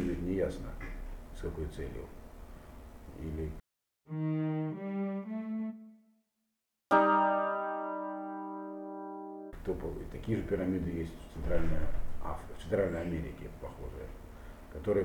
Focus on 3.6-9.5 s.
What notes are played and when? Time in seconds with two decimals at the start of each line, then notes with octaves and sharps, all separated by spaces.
4.10 D#3
4.76 G3
5.27 A3
6.91 G3 D#4